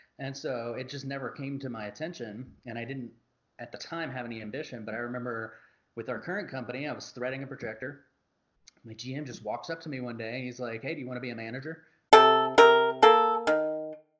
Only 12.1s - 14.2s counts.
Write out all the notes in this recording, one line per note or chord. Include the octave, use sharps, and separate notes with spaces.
C3 A4
C3 A#4
A#3 A4
D#3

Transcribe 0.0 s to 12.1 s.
And so it just never came to my attention, and I didn't at the time have any ambition. But I remember with our current company, I was threading a projector. My GM just walks up to me one day and he's like, "Hey, do you want to be a manager?"